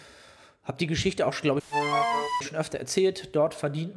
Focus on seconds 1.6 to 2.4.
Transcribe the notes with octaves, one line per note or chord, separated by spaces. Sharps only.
D3 A5
C6
A#3 C#6
C6
D3 B5